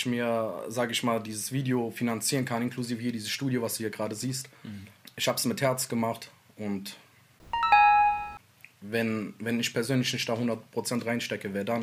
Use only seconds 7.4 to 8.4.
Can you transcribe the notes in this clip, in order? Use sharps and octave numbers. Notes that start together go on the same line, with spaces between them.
A#5
E6
G#5